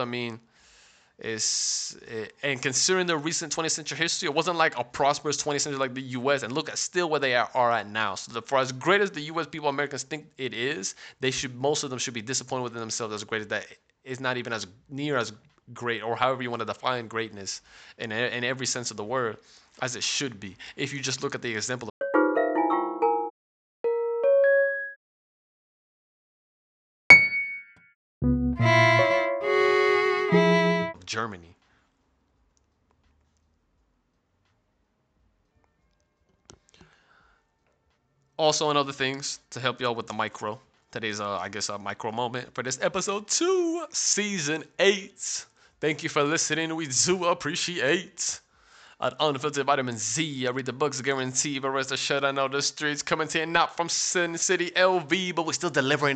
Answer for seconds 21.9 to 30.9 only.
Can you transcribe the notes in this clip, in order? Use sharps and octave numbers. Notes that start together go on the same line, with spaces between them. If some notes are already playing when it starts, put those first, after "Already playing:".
C#5
D#4 F4 G4 G#4 B4 C5
A#4 C5 E5 F5
E4 F4 G#5
F4 G5 A#5 C#6 E6
A#4 G#5 A#5
A#4
C#5
G#6
C#7
C#2 B3
A#2 E4 F4
C#5
F#4 G#4
F3 E4 G#4